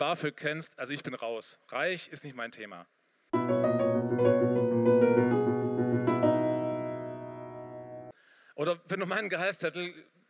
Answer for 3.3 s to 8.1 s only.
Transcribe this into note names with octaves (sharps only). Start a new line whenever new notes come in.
B2 E4
B2 C#5
A#2 D#5
A#2 C#5
B2
B2
B4
B2 C#5
B2
A#2 B4
A#2
B2 B4
B2 A#4
B2
B2 G#4
B2
B2
B2
B2
B2 E4
B2 D#4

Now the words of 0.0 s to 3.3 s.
BAföG kennst, also ich bin raus. Reich ist nicht mein Thema.